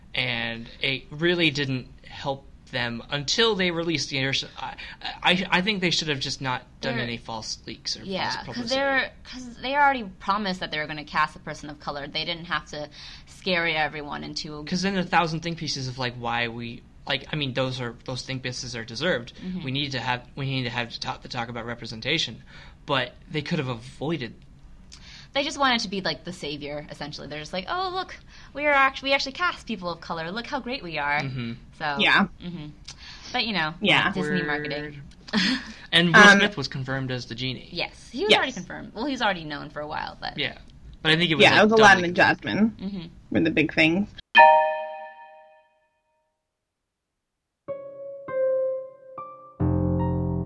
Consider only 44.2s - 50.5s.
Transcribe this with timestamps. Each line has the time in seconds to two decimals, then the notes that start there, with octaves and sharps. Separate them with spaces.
44.35 D#5 G5 A#5 A6 D#7 G7
47.68 C#5
48.28 C5
49.18 D6
49.60 F1
49.99 A#5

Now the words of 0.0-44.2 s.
and it really didn't help them until they released the initial. I, I, I think they should have just not done They're- any false leaks or yeah, because they're because they already promised that they were going to cast a person of color. They didn't have to scare everyone into. Because then a thousand think pieces of like why we like. I mean, those are those think pieces are deserved. Mm-hmm. We need to have we need to have to talk, to talk about representation, but they could have avoided. They just wanted to be like the savior. Essentially, they're just like, oh look, we are actually we actually cast people of color. Look how great we are. Mhm. So Yeah. hmm But you know, Yeah. Disney Word. marketing. And Will Um, Smith was confirmed as the genie. yes, he was Yes. already confirmed. Well, he's already known for a while, but Yeah, but I think it was Yeah, like, it was Aladdin doubly and Jasmine hmm were the big things.